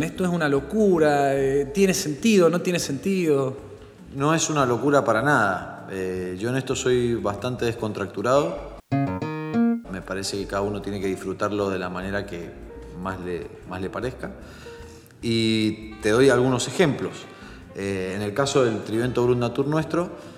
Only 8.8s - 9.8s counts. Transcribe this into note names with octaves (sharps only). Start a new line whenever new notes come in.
C#3
F#2
D#3
A#3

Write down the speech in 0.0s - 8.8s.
¿Esto es una locura? Eh, ¿Tiene sentido? ¿No tiene sentido? No es una locura para nada. Eh, yo en esto soy bastante descontracturado.